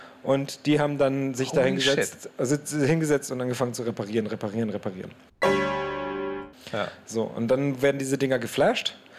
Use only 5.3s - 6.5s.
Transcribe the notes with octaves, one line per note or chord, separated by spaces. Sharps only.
D2 G3 C#5 B6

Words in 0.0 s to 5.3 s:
Und die haben dann sich da hingesetzt, also hingesetzt und angefangen zu reparieren, reparieren, reparieren.